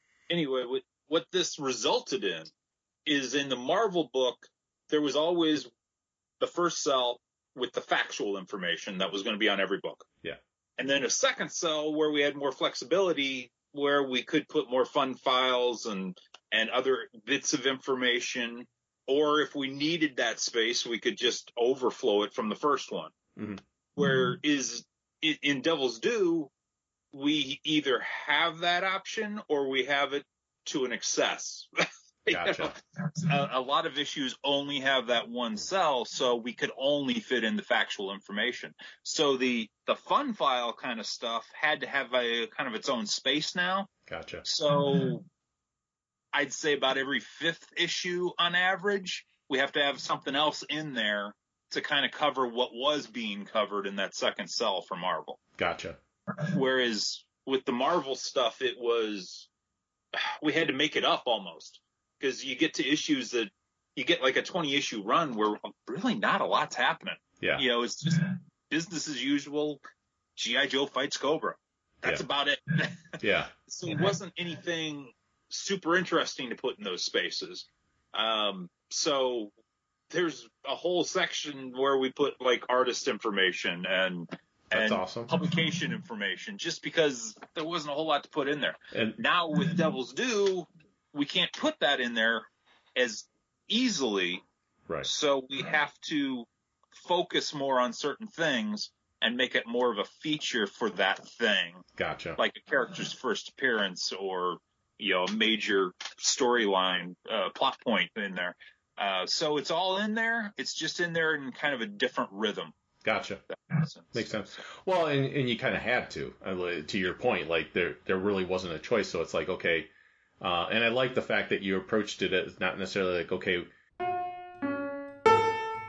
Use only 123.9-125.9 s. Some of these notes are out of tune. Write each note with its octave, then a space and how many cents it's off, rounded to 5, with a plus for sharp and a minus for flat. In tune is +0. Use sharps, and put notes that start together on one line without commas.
F4 +40
C#4 +25
A4 +15